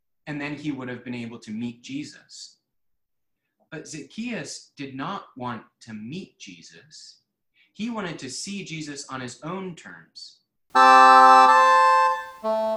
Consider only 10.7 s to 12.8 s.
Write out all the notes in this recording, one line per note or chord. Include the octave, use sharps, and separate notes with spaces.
C4 G4 G5 A5 E6
C5 A5
A3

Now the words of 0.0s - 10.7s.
and then he would have been able to meet Jesus. But Zacchaeus did not want to meet Jesus. He wanted to see Jesus on his own terms.